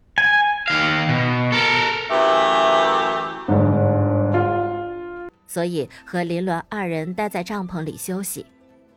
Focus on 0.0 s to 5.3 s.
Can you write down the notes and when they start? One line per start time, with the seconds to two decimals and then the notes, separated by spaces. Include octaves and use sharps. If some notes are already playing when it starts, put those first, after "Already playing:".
0.18 G#5
0.68 D#3 F5
1.09 B2
1.52 A4 A#4
2.10 F#2 E3 A3 G4 B4 E5
3.48 G1 G#2
4.34 F4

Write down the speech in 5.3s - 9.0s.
所以和林鸾二人待在帐篷里休息。